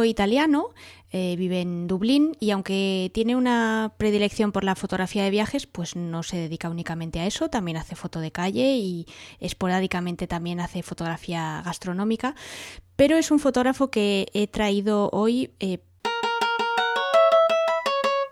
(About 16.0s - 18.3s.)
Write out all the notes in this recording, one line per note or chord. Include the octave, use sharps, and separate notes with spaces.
A#4
A#4
A#4
A#4
F#5
C#5
E5
E5
E5
B5
C#5
C#5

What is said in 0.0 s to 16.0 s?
italiano, eh, vive en Dublín y aunque tiene una predilección por la fotografía de viajes, pues no se dedica únicamente a eso, también hace foto de calle y esporádicamente también hace fotografía gastronómica, pero es un fotógrafo que he traído hoy eh,